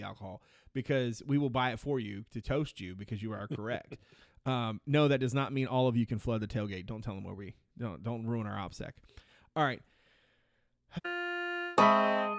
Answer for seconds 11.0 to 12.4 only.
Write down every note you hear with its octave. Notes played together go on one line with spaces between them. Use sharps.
F4
G#3 C4 D#5 E5 A5 B5 C#6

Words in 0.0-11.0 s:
alcohol because we will buy it for you to toast you because you are correct. um, no, that does not mean all of you can flood the tailgate. Don't tell them where we don't don't ruin our OPSEC. All right, I